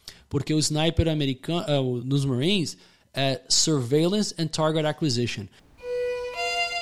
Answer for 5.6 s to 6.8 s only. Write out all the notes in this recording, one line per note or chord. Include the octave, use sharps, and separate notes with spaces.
B4
F5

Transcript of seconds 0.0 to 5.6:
Porque o sniper americano, o- nos Marines é Surveillance and Target Acquisition.